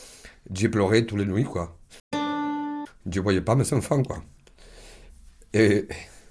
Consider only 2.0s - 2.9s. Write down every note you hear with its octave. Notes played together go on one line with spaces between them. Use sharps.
D4